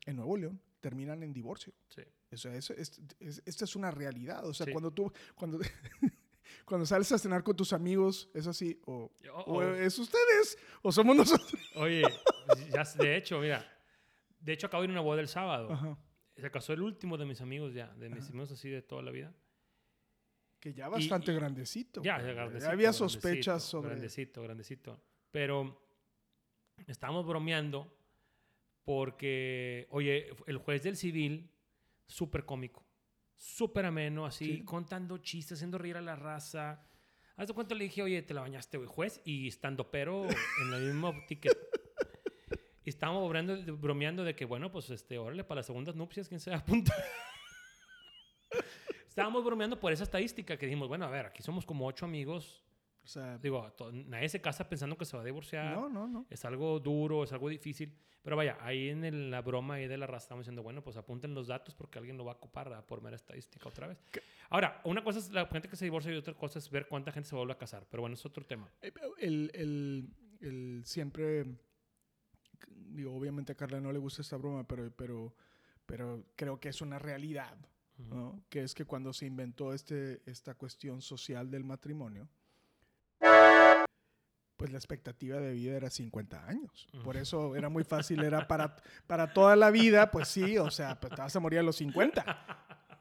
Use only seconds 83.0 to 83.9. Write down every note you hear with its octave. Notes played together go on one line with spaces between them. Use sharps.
E4 A4 C#5 D5 E5 F#5